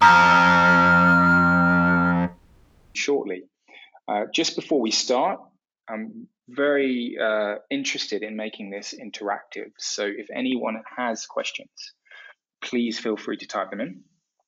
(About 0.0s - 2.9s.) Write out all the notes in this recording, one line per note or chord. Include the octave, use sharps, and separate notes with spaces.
F2 A#5 F6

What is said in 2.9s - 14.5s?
shortly. Uh, just before we start, I'm very uh, interested in making this interactive. So if anyone has questions, please feel free to type them in.